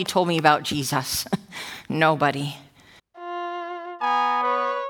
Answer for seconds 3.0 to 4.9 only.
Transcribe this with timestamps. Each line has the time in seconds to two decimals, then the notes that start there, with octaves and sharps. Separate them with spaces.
3.20 F4
4.02 B3 G#5 A#5
4.44 B4 C#5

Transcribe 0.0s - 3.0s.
told me about Jesus. nobody.